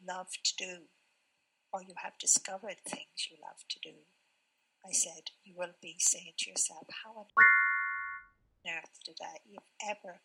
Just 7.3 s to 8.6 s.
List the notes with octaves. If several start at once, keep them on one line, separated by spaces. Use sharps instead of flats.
C#6 F6 F#6 A6 A#6 C7